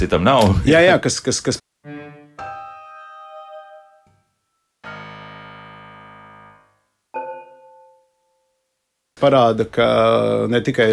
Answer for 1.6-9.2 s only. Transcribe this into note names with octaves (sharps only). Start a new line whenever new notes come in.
D3
D#5 G5 E6
G#1 D#5 F6 C#7
C5 A5